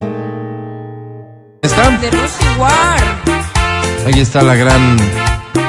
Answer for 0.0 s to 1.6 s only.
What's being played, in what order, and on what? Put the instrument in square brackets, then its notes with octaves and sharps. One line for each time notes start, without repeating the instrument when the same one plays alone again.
[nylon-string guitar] A#2 G#3 A3 D#4 E5 G5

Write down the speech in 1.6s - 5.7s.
esta. De Rosy War. Ahí está la gran